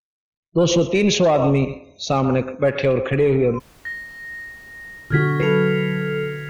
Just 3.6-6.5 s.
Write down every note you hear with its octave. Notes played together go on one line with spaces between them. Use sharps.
A#6
B2 D3 F#4 F6 G#6 B6
F#3 A4 B4 C7 C#7 F7